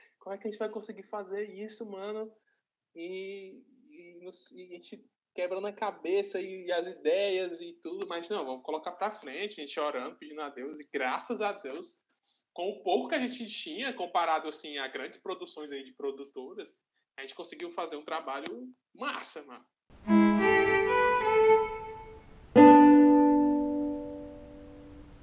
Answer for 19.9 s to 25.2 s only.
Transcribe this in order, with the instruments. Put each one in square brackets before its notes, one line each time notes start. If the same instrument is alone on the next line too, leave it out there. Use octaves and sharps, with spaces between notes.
[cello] G#3 E4
G4 A4
B4
A4
[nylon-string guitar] B3 D4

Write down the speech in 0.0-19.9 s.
Como é que a gente vai conseguir fazer isso, mano? E, e, e a gente quebrando a cabeça e, e, as ideias e tudo, mas não, vamos colocar pra frente, a gente orando, pedindo a Deus, e graças a Deus com o pouco que a gente tinha, comparado assim a grandes produções aí de produtoras, a gente conseguiu fazer um trabalho massa, mano.